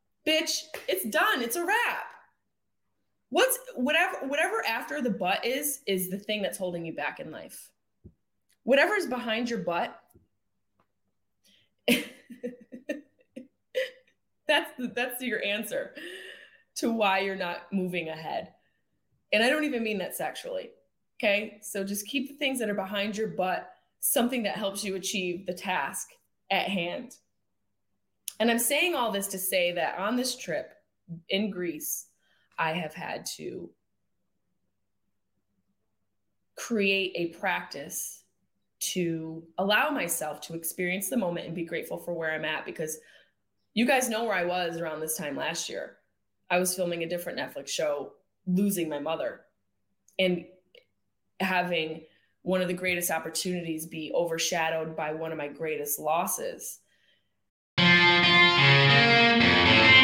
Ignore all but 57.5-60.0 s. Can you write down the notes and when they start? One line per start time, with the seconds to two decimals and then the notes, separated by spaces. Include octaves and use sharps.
57.78 F3
58.24 F4
58.58 C#3
58.90 A#3
59.41 F2
59.66 A2
59.82 C4